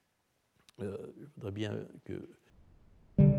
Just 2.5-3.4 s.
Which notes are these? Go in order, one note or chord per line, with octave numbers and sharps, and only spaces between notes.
D3 G3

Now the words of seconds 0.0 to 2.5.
euh, je voudrais bien que